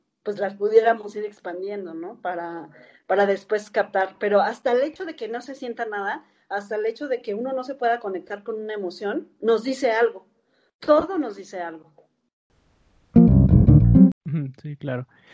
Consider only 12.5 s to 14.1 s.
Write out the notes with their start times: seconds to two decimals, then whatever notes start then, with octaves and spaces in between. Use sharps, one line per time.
13.16 F3 A#3
13.27 C2 F#2
13.49 F1 B1 G#2
13.67 C#2 A2 D3 D#3
13.80 A#1
13.95 F#3 G3 C4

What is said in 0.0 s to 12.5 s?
pues las pudiéramos ir expandiendo, ¿no? Para, para después captar, pero hasta el hecho de que no se sienta nada, hasta el hecho de que uno no se pueda conectar con una emoción, nos dice algo. Todo nos dice algo.